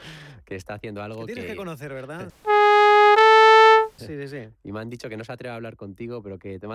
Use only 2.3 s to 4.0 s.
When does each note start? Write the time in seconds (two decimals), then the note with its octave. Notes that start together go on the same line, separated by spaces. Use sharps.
2.47 G#4
3.17 A4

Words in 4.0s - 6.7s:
Sí, sí, sí. y me han dicho que no se atreve a hablar contigo, pero que te me